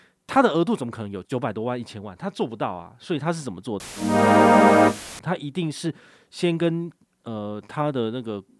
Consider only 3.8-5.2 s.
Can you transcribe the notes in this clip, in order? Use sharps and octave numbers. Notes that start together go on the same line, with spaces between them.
G#2 G3 A#3 D#4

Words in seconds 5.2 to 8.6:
他一定是先跟呃他的那个